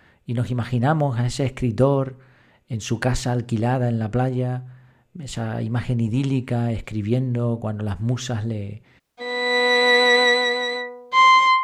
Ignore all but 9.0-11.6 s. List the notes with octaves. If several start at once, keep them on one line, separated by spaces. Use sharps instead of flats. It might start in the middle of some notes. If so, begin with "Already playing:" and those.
B3 B6
C6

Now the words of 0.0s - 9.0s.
y nos imaginamos a ese escritor en su casa alquilada en la playa, esa imagen idílica escribiendo cuando las musas le,